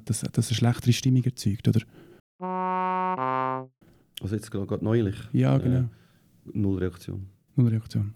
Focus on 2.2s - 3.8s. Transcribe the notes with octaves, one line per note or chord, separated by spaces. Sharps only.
F#3
C3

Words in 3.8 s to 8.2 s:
Also jetzt gerade neulich. Ja, Äh, genau. null Reaktion. Null Reaktion.